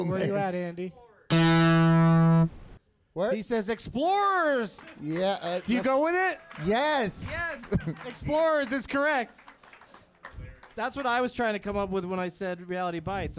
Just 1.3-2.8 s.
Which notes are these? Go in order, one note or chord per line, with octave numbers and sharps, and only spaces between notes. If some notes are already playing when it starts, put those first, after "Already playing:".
E3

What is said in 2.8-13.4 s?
Where? He says explorers. Yeah. Uh, Do you go with it? Yes. Yes. explorers is correct. That's what I was trying to come up with when I said reality bites.